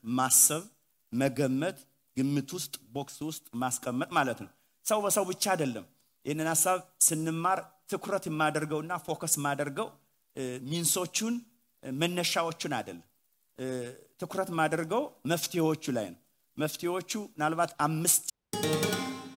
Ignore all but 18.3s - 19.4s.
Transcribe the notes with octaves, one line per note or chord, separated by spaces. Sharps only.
G#4
D#3
C#4
G#3
C4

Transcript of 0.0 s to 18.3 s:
ማሰብ መገመት ግምት ውስጥ box ውስጥ ማስቀመጥ ማለት ነው። ሰው በሰው ብቻ አይደለም ይህንን ሀሳብ ስንማር ትኩረት የማደርገውና focus ማደርገው means ኦቹን መነሻዎቹን አይደለም። ትኩረት ማደርገው መፍትሄዎቹ ላይ ነው መፍትሄዎቹ ምናልባት አምስት